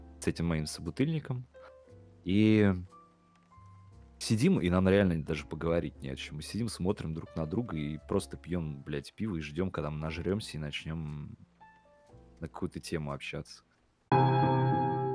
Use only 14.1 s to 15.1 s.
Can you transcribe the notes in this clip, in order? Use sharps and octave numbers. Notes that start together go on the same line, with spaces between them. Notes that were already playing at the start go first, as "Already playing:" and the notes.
C3 G#5
C3
C3